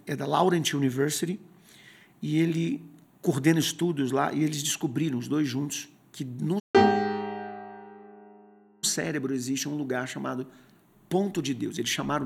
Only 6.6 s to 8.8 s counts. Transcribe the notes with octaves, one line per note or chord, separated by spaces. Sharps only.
G#2 G4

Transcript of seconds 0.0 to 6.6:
é da Laurent University e ele coordena estudos lá e eles descobriram, os dois juntos, que no